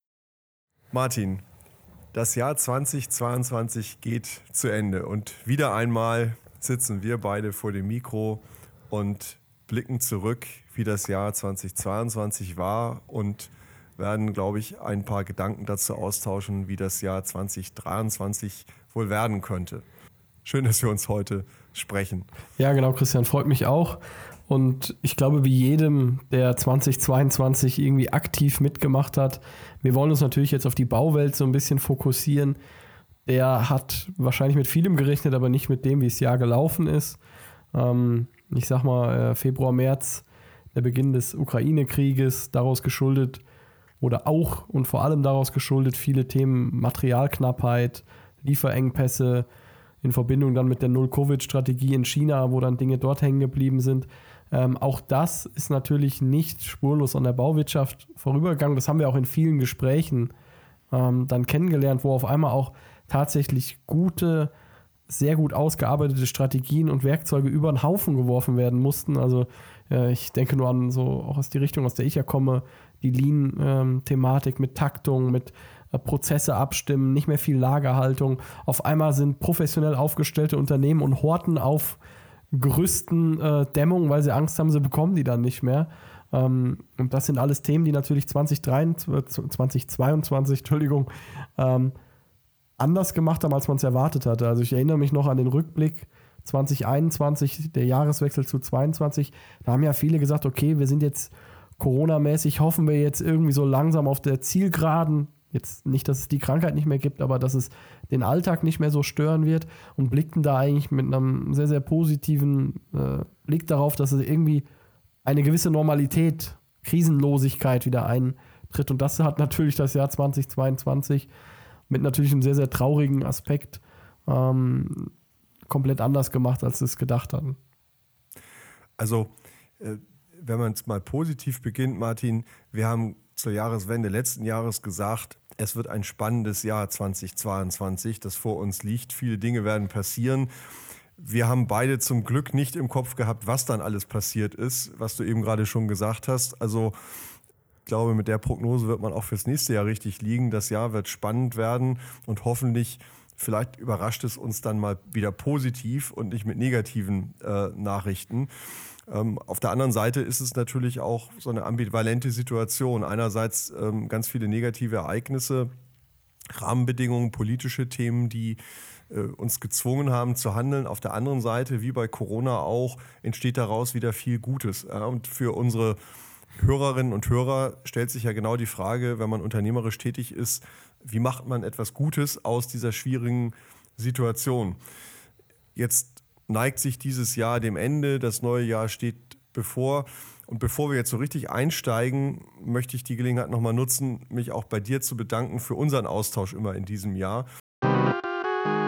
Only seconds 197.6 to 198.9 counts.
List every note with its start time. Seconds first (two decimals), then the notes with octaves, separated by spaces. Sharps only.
197.82 C3 D#3 G3 B3 G4
197.95 F#4
198.06 F4 G4
198.24 F4 G4
198.44 F#4 G#4
198.65 D#3 G#3